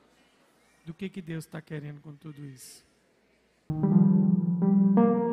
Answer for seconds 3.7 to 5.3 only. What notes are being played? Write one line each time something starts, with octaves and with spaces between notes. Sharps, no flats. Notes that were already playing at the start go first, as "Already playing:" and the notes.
Already playing: D#3
G3
F3
G3
A#3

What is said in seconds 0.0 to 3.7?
do que, que Deus está querendo com tudo isso.